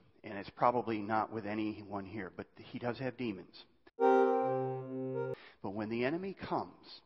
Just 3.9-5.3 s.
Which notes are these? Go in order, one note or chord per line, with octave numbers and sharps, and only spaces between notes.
C4 G4 A#4
C3
C3
A#4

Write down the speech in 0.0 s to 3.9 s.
And it's probably not with anyone here, but he does have demons.